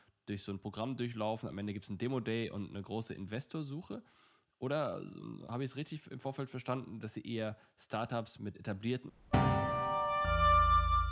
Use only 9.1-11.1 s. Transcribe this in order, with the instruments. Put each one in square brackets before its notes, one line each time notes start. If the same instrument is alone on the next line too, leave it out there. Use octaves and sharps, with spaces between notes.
[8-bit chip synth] D2 G2 C3 [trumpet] D5 [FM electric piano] F#5 G5 A#5
[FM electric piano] A1 E2 F6 [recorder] D6